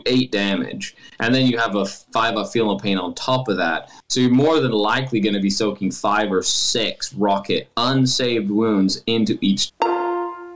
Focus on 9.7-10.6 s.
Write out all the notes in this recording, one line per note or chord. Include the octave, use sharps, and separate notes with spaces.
F4 A#5